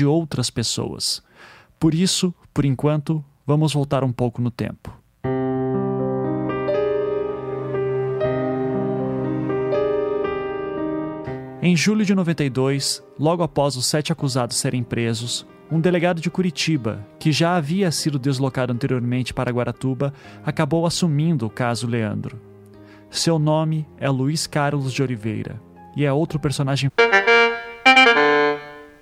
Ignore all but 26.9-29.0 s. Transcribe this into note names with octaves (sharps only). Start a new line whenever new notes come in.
A#3
G3
A#3
C4
C4
A#3
D3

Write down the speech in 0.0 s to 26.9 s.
outras pessoas. Por isso, por enquanto, vamos voltar um pouco no tempo. Em julho de 92, logo após os sete acusados serem presos, um delegado de Curitiba, que já havia sido deslocado anteriormente para Guaratuba, acabou assumindo o caso Leandro. Seu nome é Luiz Carlos de Oliveira e é outro personagem